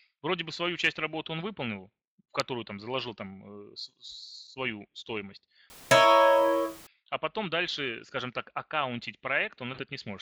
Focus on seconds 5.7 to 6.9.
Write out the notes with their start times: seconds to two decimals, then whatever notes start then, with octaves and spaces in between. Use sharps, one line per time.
5.91 E4 A#4 C#5 D#5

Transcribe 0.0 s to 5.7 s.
Вроде бы свою часть работы он выполнил, в которую там заложил там э, свою стоимость.